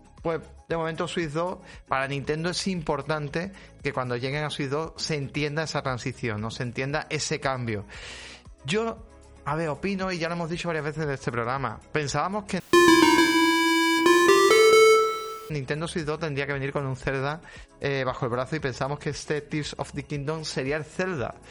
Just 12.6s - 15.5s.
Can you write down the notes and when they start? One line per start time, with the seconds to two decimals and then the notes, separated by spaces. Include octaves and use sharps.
12.73 F4
12.88 E4
13.02 D#4
13.18 E4
14.06 F4
14.28 G4
14.51 A4
14.73 A4